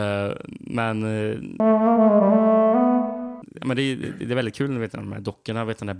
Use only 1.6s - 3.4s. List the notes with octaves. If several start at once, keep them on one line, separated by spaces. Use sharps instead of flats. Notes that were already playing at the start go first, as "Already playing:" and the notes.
Already playing: A3
A#3
A3
G#3
G3
A3
B3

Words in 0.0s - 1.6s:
Eh, men uh,